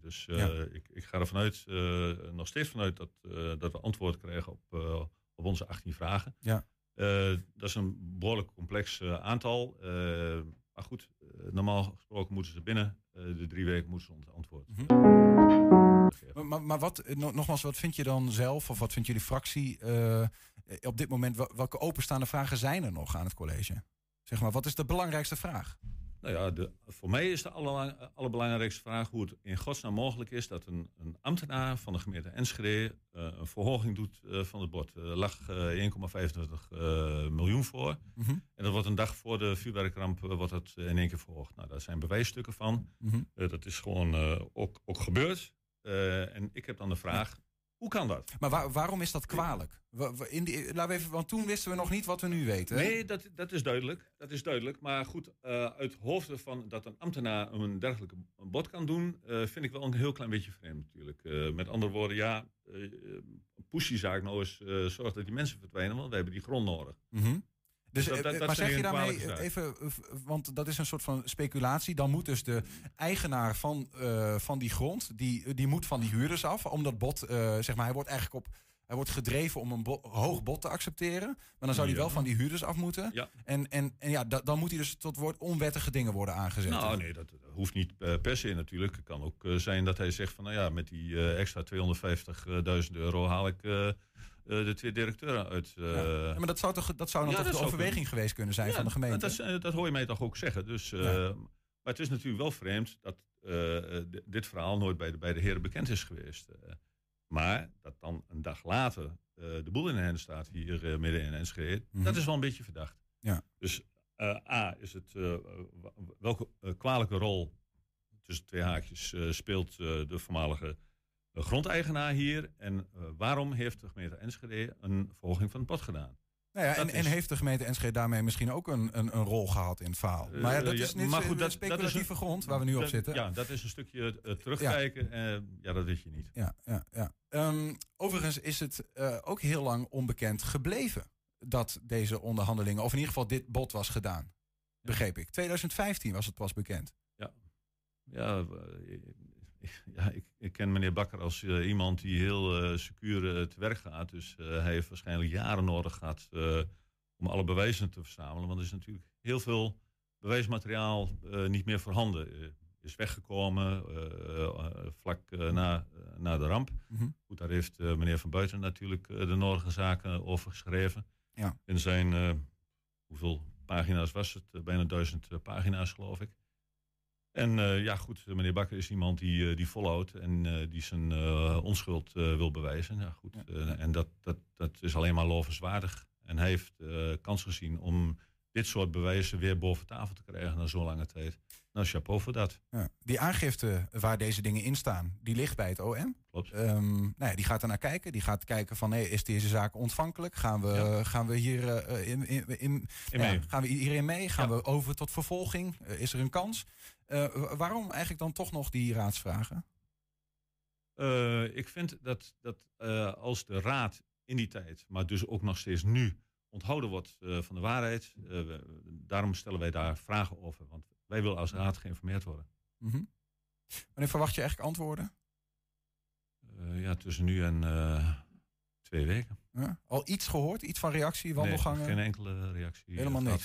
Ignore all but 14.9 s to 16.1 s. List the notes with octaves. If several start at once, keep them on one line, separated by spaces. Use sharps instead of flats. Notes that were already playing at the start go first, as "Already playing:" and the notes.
Already playing: B2 B3 C#4
G#3
D#4
F#3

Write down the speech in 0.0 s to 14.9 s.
Dus eh, Ja. ik, ik ga er vanuit, eh, nog steeds vanuit dat, eh, dat we antwoord krijgen op, op onze 18 vragen. Ja. Dat is een behoorlijk complex aantal. Maar goed, normaal gesproken moeten ze binnen de drie weken moeten ze ons antwoord Mhm.